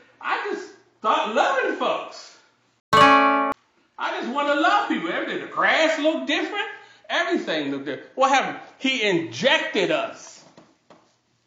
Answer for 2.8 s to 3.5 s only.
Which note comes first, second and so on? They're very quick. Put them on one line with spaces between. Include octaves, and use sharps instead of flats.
A3 D5 C#4